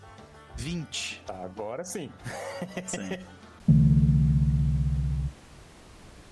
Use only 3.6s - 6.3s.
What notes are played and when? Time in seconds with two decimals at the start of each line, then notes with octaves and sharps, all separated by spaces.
3.68 C2 D3 E3 A3